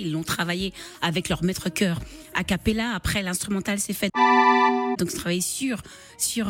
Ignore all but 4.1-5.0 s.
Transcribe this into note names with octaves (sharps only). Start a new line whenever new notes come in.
B3 G4 F#5 A5 B5 D6